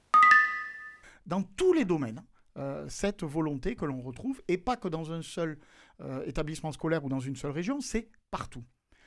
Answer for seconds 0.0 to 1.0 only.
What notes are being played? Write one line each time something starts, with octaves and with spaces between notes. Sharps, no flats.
D#6
B6
A6